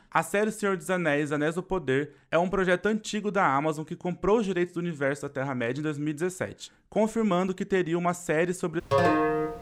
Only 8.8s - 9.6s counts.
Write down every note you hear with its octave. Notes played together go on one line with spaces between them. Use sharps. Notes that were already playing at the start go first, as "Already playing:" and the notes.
C#3
F3
D#3